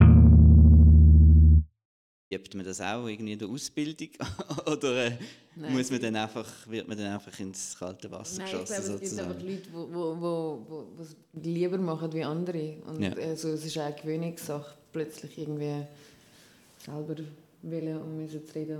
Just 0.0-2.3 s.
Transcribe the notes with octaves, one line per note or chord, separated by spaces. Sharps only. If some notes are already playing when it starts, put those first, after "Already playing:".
D#2 A2 A#3